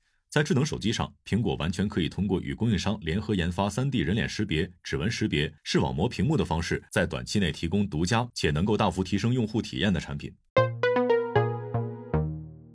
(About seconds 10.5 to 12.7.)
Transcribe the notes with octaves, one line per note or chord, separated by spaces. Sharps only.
A#2 C5
B4
B3
A#4
A#2 G#4
A#2
D#2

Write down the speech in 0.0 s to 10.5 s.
在智能手机上，苹果完全可以通过与供应商联合研发 3D 人脸识别、指纹识别、视网膜屏幕的方式，在短期内提供独家且能够大幅提升用户体验的产品。